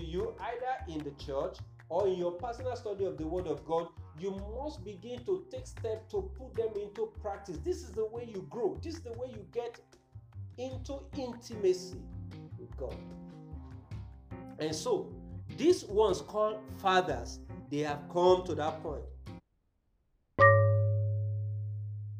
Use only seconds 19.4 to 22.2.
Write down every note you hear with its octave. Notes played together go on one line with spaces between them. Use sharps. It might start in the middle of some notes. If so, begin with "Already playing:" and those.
G#2 C#5 D6 A#6